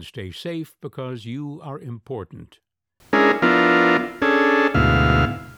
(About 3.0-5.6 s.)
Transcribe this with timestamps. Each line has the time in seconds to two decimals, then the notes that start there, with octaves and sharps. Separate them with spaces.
3.13 G#3 C#4 D4 E4 G#4 A#4
3.42 F3 B3 D4 E4 F4 A#4
4.22 C#4 D4 G#4 A4
4.75 D2 G#2 B2 E4 F5